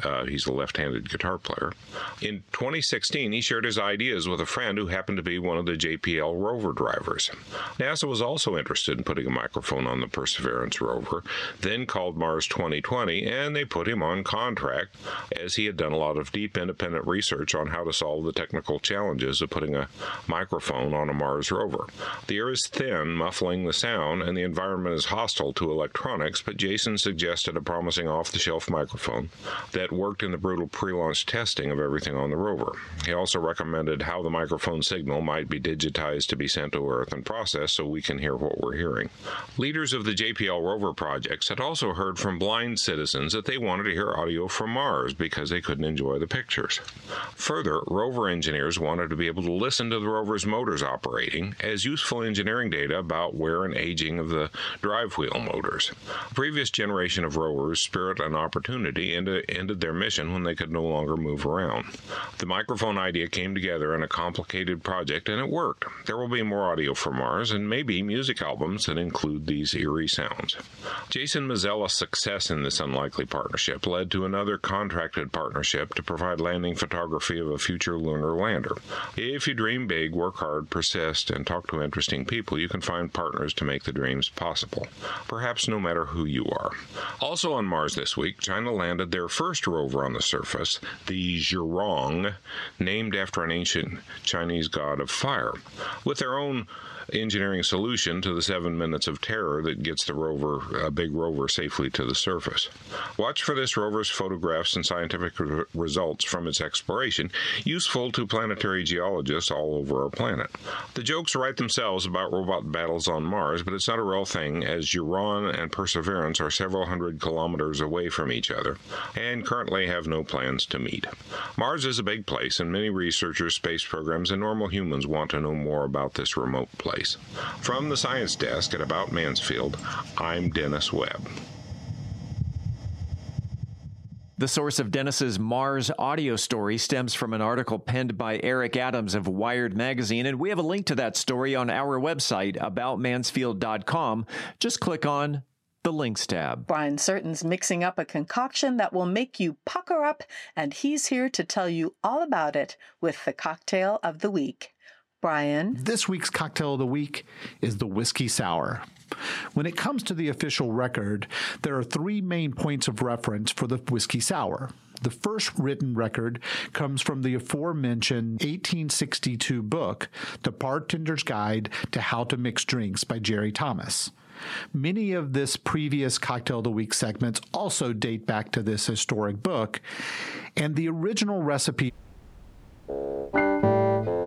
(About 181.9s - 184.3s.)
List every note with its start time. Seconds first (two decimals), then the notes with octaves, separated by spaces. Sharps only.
182.88 C#2
183.34 G3 D4 F#6 C7
183.63 A2 G3
184.06 F2